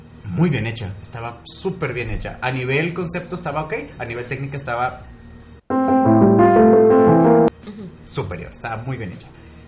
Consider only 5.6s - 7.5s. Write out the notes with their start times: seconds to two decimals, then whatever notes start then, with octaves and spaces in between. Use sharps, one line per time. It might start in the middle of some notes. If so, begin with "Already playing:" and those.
5.70 C4
5.88 C4
6.05 A2
6.21 G3
6.39 F4
6.56 A3
6.73 A3
6.90 C4
7.07 E3
7.24 A#3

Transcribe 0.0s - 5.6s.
muy bien hecha, estaba súper bien hecha. A nivel concepto estaba ok, a nivel técnica estaba